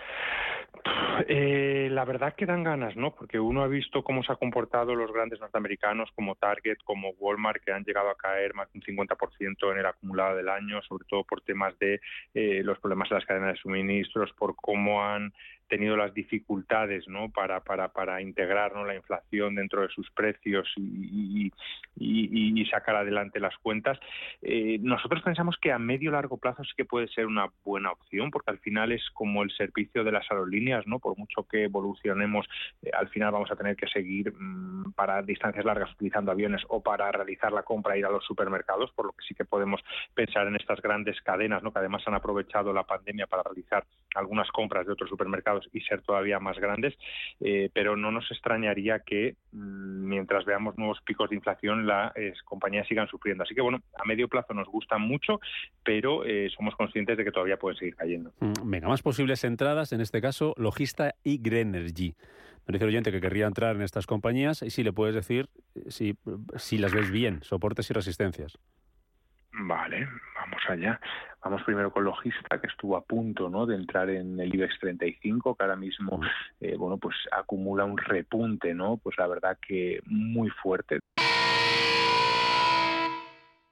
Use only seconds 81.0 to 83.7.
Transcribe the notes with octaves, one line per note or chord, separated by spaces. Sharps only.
E4 A#4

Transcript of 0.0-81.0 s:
Eh, la verdad que dan ganas, ¿no? Porque uno ha visto cómo se han comportado los grandes norteamericanos como Target, como Walmart, que han llegado a caer más de un 50% en el acumulado del año, sobre todo por temas de eh, los problemas de las cadenas de suministros, por cómo han tenido las dificultades ¿no? para, para, para integrar ¿no? la inflación dentro de sus precios y, y, sacar adelante las cuentas. Eh, nosotros pensamos que a medio largo plazo sí que puede ser una buena opción, porque al final es como el servicio de las aerolíneas, ¿no? Por mucho que evolucionemos, eh, al final vamos a tener que seguir mm, para distancias largas utilizando aviones o para realizar la compra, ir a los supermercados, por lo que sí que podemos pensar en estas grandes cadenas, ¿no? que además han aprovechado la pandemia para realizar algunas compras de otros supermercados mercados y ser todavía más grandes, eh, pero no nos extrañaría que mm, mientras veamos nuevos picos de inflación las compañías sigan sufriendo. Así que bueno, a medio plazo nos gustan mucho, pero somos conscientes de que todavía pueden seguir cayendo. Mm, venga, más posibles entradas, en este caso, Y Grenergy. Me dice el oyente que querría entrar en estas compañías y si le puedes decir si, si las ves bien, soportes y resistencias. Vale, vamos allá. Vamos primero con Logista, que estuvo a punto ¿no? de entrar en el IBEX 35, que ahora mismo eh, bueno, pues acumula un repunte, ¿no? Pues la verdad que muy fuerte.